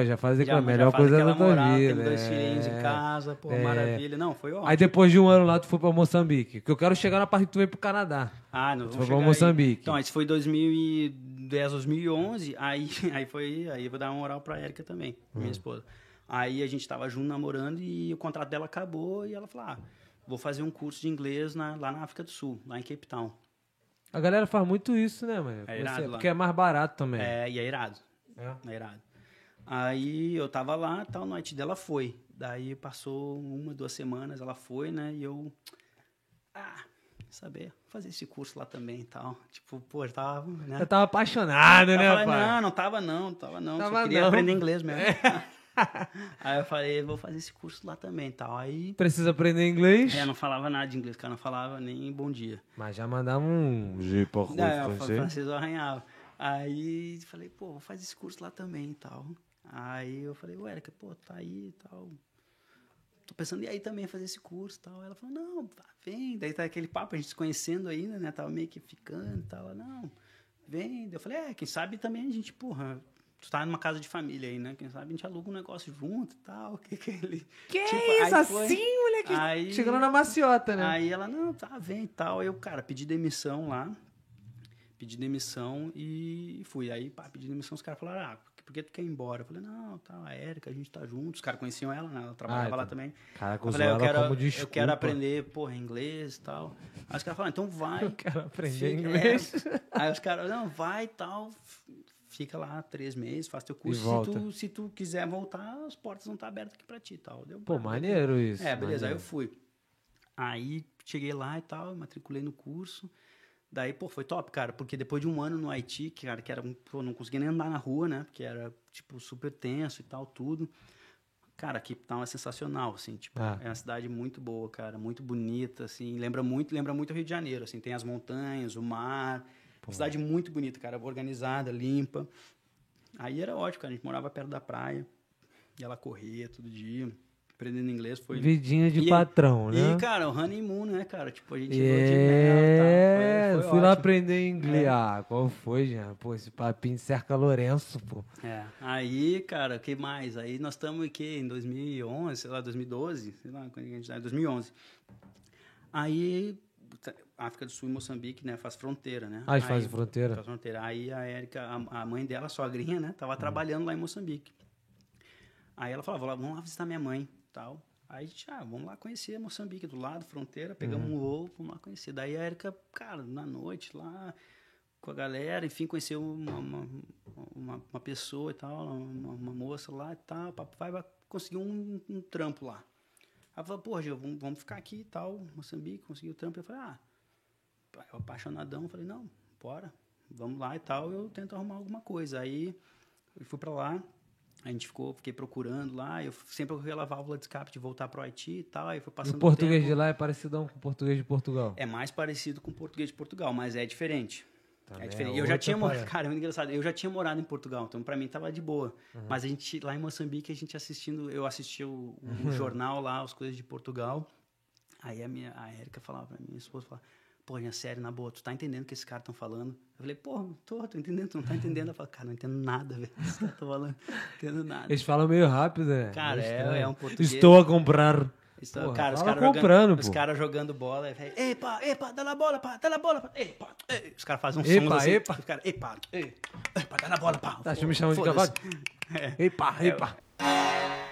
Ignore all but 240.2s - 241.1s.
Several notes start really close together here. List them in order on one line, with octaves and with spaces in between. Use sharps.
F#2 C#3 A#3